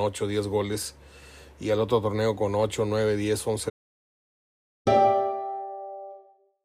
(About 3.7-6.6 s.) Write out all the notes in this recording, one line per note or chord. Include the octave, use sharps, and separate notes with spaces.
G4 D5 E5